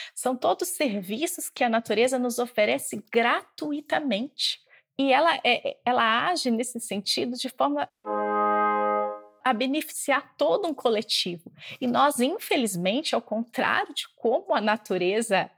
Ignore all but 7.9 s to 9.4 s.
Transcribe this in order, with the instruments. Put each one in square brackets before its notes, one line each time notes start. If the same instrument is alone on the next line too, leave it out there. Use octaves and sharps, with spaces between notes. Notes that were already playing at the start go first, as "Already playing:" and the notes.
[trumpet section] G#3 D#4 G#4 C5 D#5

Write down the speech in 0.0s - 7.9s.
São todos serviços que a natureza nos oferece gratuitamente. E ela, é, ela age nesse sentido de forma